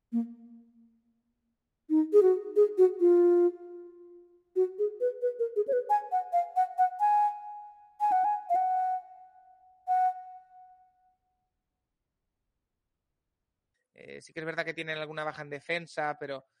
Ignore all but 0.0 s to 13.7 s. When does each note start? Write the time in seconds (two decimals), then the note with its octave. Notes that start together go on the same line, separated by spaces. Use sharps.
0.12 A#3
1.90 D#4
2.13 G#4
2.22 F#4
2.56 G#4
2.78 F#4
3.00 F4
4.56 F#4
4.79 G#4
5.01 B4
5.22 B4
5.39 A#4
5.56 G#4
5.68 C#5
5.73 B4
5.90 G#5
6.12 F#5
6.33 F5
6.56 F#5
6.78 F#5
7.00 G#5
8.01 G#5
8.12 F#5
8.24 G#5
8.50 F5
8.56 F#5
9.88 F#5